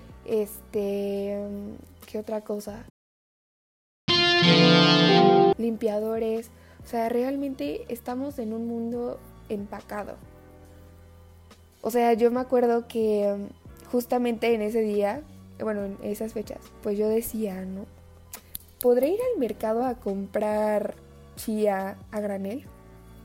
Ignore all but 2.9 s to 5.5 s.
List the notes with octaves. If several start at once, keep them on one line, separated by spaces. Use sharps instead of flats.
F4
D3 E3 F3 B3
F4 G4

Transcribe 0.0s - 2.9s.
este, ¿qué otra cosa?